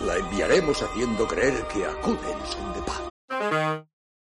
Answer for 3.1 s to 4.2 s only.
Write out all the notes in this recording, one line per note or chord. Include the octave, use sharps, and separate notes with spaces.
C4
G#3
D#3